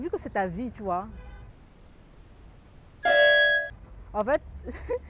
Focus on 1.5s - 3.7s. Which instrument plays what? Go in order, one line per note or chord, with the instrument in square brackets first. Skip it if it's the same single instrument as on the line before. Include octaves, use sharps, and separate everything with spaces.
[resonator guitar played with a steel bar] D5 E5 F5 [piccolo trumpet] G#6